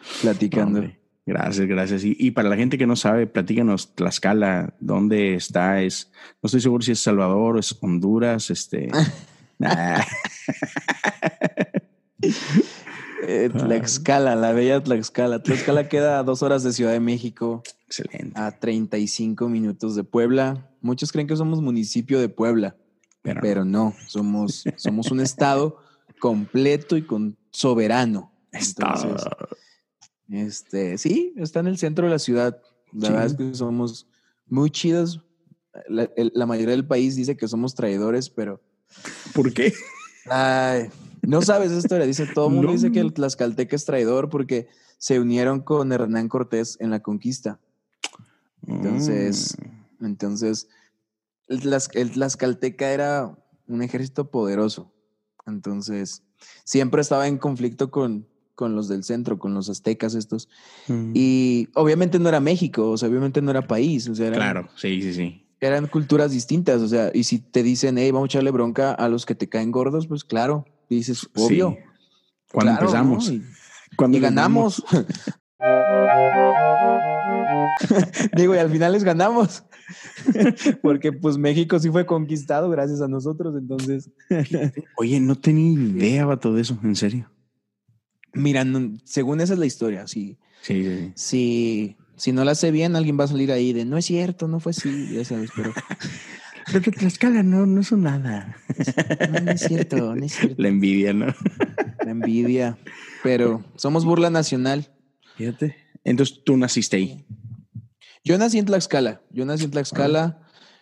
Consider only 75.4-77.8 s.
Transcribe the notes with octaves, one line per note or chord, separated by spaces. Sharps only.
C3 D#5 G5
G3 C4
C3 F5 G#5
G3 C4 G5 A#5
D#3 F5 G#5
G3 A#3
D#3
G3 A#3
D3 G5 A#5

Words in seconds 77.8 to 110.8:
Digo, y al final les ganamos. Porque pues México sí fue conquistado gracias a nosotros, entonces. Oye, no tenía idea de todo eso, en serio. Mira, según esa es la historia, sí. Sí, sí. Si, si no la sé bien, alguien va a salir ahí de no es cierto, no fue así, ya sabes, pero. Pero Tlaxcala no, no es nada. No, es cierto, no es cierto. La envidia, ¿no? La envidia. Pero somos burla nacional. Fíjate. Entonces tú naciste ahí. Yo nací en Tlaxcala. Yo nací en Tlaxcala.